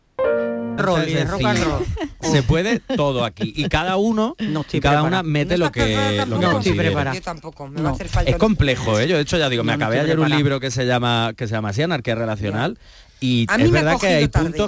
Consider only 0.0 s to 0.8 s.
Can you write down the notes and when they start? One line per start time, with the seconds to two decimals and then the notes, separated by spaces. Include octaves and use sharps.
0.19 C5
0.24 A2 F#3 A#3 A#4 D5